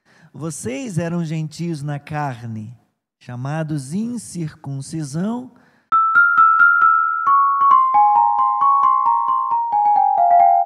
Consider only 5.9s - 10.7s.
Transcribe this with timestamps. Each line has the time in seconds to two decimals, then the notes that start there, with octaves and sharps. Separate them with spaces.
5.92 E6
6.15 F6
6.38 E6
6.60 F6
6.82 E6
7.27 C#6
7.61 C#6
7.71 C6
7.94 G#5
8.16 A#5
8.39 C6
8.61 C#6
8.83 C6
9.06 A#5
9.28 C6
9.51 A#5
9.72 G#5
9.85 G#5
9.96 G5
10.18 F5
10.31 F5
10.40 G5